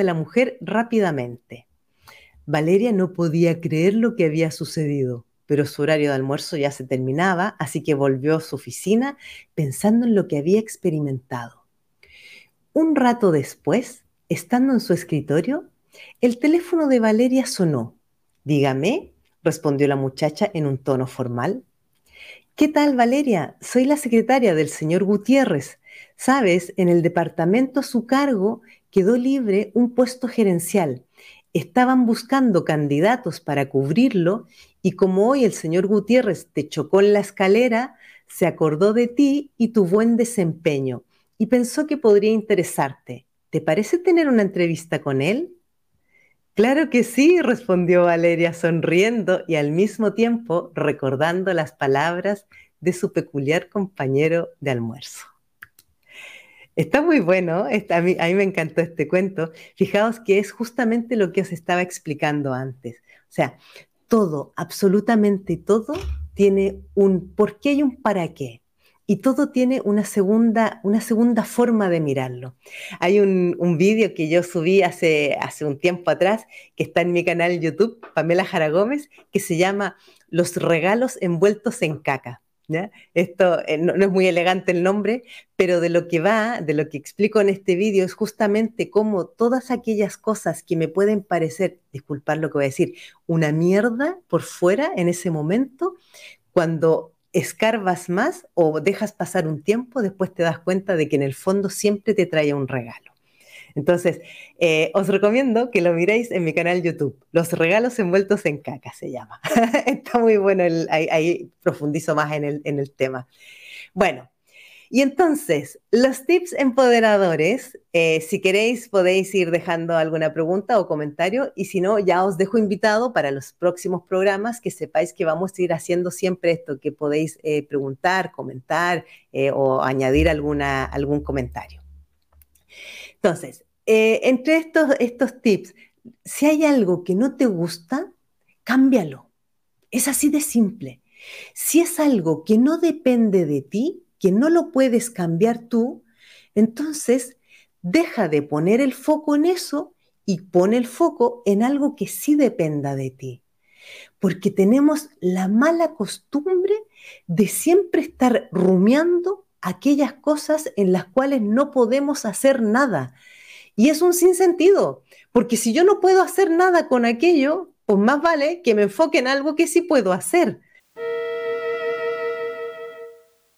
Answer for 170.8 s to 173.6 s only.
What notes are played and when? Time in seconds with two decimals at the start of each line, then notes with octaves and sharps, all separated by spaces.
170.98 A#4 E5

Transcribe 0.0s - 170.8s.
la mujer rápidamente. Valeria no podía creer lo que había sucedido, pero su horario de almuerzo ya se terminaba, así que volvió a su oficina pensando en lo que había experimentado. Un rato después, estando en su escritorio, el teléfono de Valeria sonó. Dígame, respondió la muchacha en un tono formal. ¿Qué tal, Valeria? Soy la secretaria del señor Gutiérrez. Sabes, en el departamento a su cargo quedó libre un puesto gerencial. Estaban buscando candidatos para cubrirlo y como hoy el señor Gutiérrez te chocó en la escalera, se acordó de ti y tu buen desempeño y pensó que podría interesarte. ¿Te parece tener una entrevista con él? Claro que sí, respondió Valeria sonriendo y al mismo tiempo recordando las palabras de su peculiar compañero de almuerzo. Está muy bueno, a, mí, a, mí, me encantó este cuento. Fijaos que es justamente lo que os estaba explicando antes. O sea, todo, absolutamente todo, tiene un por qué y un para qué y todo tiene una segunda, una segunda forma de mirarlo. Hay un, vídeo que yo subí hace, hace un tiempo atrás, que está en mi canal YouTube, Pamela Jara Gómez, que se llama Los regalos envueltos en caca. Esto eh, no, es muy elegante el nombre, pero de lo que va, de lo que explico en este vídeo es justamente cómo todas aquellas cosas que me pueden parecer, disculpar lo que voy a decir, una mierda por fuera en ese momento, cuando escarbas más o dejas pasar un tiempo, después te das cuenta de que en el fondo siempre te trae un regalo. Entonces, eh, os recomiendo que lo miréis en mi canal YouTube. Los regalos envueltos en caca se llama. Está muy bueno, ahí, profundizo más en el, en el tema. Bueno, y entonces, los tips empoderadores, eh, si queréis podéis ir dejando alguna pregunta o comentario y si no, ya os dejo invitado para los próximos programas que sepáis que vamos a ir haciendo siempre esto, que podéis eh, preguntar, comentar o añadir alguna, algún comentario. Entonces, entre estos, estos tips, si hay algo que no te gusta, cámbialo. Es así de simple. Si es algo que no depende de ti, que no lo puedes cambiar tú, entonces deja de poner el foco en eso y pone el foco en algo que sí dependa de ti. Porque tenemos la mala costumbre de siempre estar rumiando aquellas cosas en las cuales no podemos hacer nada. Y es un sinsentido, porque si yo no puedo hacer nada con aquello, pues más vale que me enfoque en algo que sí puedo hacer.